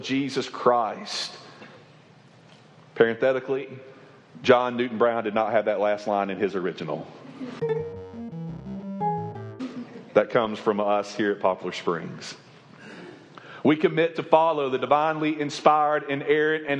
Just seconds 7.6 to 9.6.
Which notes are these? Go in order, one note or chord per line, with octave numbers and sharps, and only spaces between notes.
D#3 A#4
A4
F#2 A#4
F#2
A#3
E3
C2
G3
G3
E3 G#4
A2
A2 G4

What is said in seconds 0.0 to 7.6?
Jesus Christ. Parenthetically, John Newton Brown did not have that last line in his original.